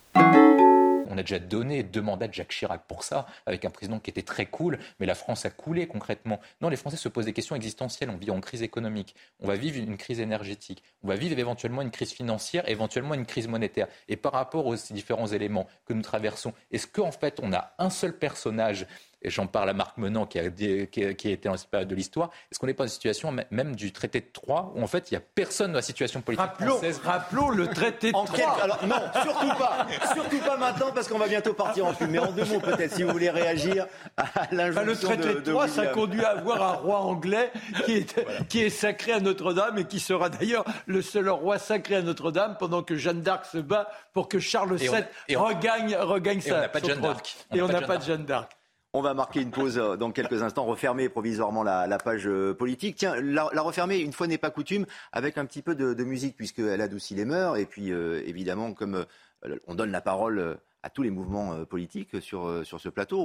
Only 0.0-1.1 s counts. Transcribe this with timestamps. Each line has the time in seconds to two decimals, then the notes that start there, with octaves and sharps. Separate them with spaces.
0.15 F#2 E3 F#5 C#6 C7
0.33 C#4 D#4 A4
0.59 F#4 A5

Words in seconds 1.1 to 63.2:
On a déjà donné deux mandats de Jacques Chirac pour ça, avec un président qui était très cool, mais la France a coulé concrètement. Non, les Français se posent des questions existentielles. On vit en crise économique, on va vivre une crise énergétique, on va vivre éventuellement une crise financière, éventuellement une crise monétaire. Et par rapport aux différents éléments que nous traversons, est-ce qu'en fait on a un seul personnage et j'en parle à Marc Menant qui a, qui a, été dans cette période de l'histoire, est-ce qu'on n'est pas dans une situation même du traité de Troyes où en fait il n'y a personne dans la situation politique rappelons, française Rappelons le traité de Troyes. Alors non, surtout pas, surtout pas maintenant parce qu'on va bientôt partir en film. Mais en deux mots peut-être si vous voulez réagir à l'injonction Le traité de, Troyes, ça conduit à avoir un roi anglais qui est, qui est sacré à Notre-Dame et qui sera d'ailleurs le seul roi sacré à Notre-Dame pendant que Jeanne d'Arc se bat pour que Charles VII regagne, regagne et on n'a pas de Jeanne d'Arc. Et on n'a pas de Jeanne d'Arc. On va marquer une pause euh, dans quelques instants, refermer provisoirement la, page euh, politique. Tiens, la, refermer, une fois n'est pas coutume, avec un petit peu de, musique, puisqu'elle adoucit les mœurs. Et puis, euh, évidemment, comme on donne la parole à tous les mouvements euh, politiques sur, euh, sur ce plateau.